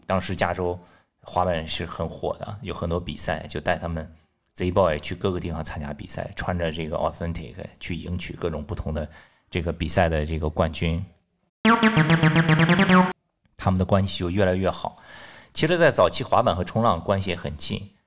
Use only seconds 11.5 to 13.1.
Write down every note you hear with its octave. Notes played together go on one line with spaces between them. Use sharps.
A3
A#3
A3
D#3
E3
D#3
E3
D#3
E3
F3
G3
F#3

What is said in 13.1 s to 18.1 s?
他们的关系就越来越好。其实，在早期滑板和冲浪关系也很近。